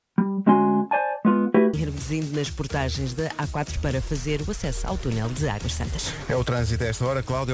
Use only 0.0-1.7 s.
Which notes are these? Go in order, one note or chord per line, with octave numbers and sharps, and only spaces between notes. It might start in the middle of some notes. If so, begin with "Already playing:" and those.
G3
D2 G#3 C#4 F#4 G#5 C6
C5 D5 G#5 A5
G#3 B3 F4
A3 E4 F#4 G4 B4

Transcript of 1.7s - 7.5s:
Hermesinde nas portagens da A4 para fazer o acesso ao túnel de Águas Santas. É o trânsito a esta hora. Cláudia,